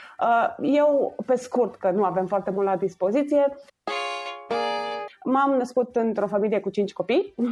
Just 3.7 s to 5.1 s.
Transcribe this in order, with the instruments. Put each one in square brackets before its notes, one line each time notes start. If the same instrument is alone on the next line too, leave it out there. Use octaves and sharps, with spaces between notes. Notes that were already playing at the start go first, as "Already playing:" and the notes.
[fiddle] F4 C#5 [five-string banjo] G#4
[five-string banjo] A#3 [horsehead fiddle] G#4 [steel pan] A#4 [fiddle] D5